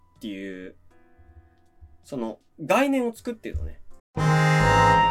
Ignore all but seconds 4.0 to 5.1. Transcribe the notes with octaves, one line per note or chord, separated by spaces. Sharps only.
D#3 G#3 C4
G#1 E3 A#5